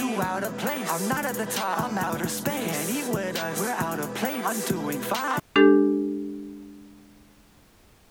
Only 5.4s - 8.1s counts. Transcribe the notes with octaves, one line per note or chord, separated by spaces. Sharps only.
G#3 D4 G4 A4